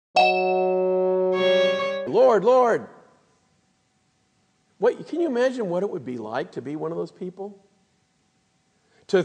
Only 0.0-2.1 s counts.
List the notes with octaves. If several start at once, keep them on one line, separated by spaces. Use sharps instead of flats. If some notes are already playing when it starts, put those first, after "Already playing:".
F#3 D#5 F#5 E7
G3 C#5